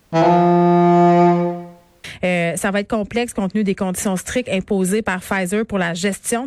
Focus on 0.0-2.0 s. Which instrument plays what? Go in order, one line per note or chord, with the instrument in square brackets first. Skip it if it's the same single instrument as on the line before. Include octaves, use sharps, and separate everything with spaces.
[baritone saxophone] E3
F3